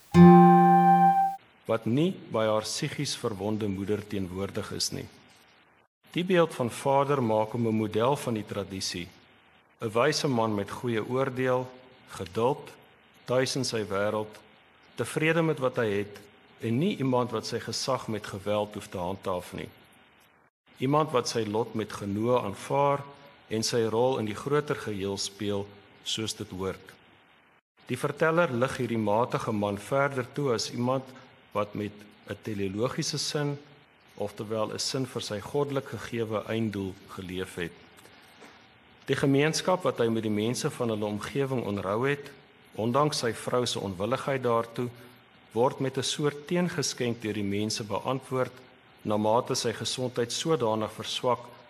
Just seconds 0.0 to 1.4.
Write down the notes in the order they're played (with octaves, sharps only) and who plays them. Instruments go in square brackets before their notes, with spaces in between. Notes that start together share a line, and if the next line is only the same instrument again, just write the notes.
[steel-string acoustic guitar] F3 [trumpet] G5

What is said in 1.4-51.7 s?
wat nie by haar psigies verwonde moeder teenwoordig is nie. Die beeld van Vader maak hom 'n model van die tradisie. 'n Wyse man met goeie oordeel, geduld, tuis in sy wêreld, tevrede met wat hy het en nie iemand wat sy gesag met geweld hoef te handhaaf nie. Iemand wat sy lot met genoë aanvaar en sy rol in die groter geheel speel soos dit hoort. Die verteller lig hierdie matige man verder toe as iemand wat met 'n teleologiese sin oftewel 'n sin vir sy goddelik gegeewe einddoel geleef het. Die gemeenskap wat hy met die mense van hulle omgewing onrou het, ondanks sy vrou se onwilligheid daartoe, word met 'n soort teengeskenk deur die mense beantwoord na mate sy gesondheid sodanig verswak